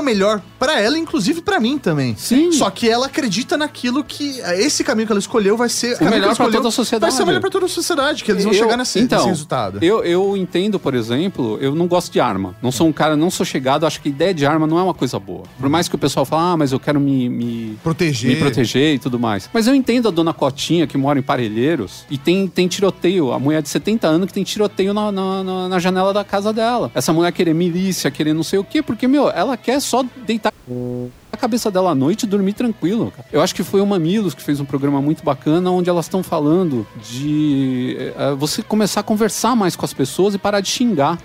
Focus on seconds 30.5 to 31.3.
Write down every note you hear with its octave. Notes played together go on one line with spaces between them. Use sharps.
B2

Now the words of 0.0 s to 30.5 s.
melhor pra ela, inclusive pra mim também. Sim. Só que ela acredita naquilo que esse caminho que ela escolheu vai ser O melhor escolheu toda a sociedade. Vai ser o melhor pra toda a sociedade, que eles vão Eu- chegar nesse, então, nesse resultado. Eu, eu entendo, por exemplo, eu não gosto de arma. Não sou um cara, não sou chegado, acho que ideia de arma não é uma coisa boa. Por mais que o pessoal fale, ah, mas eu quero me, me, Proteger. me proteger e tudo mais. Mas eu entendo a dona Cotinha que mora em Parelheiros e tem, tem tiroteio. A mulher de 70 anos que tem tiroteio na, na, na- janela da casa dela. Essa mulher querer milícia, querer não sei o quê, porque, meu, ela quer só deitar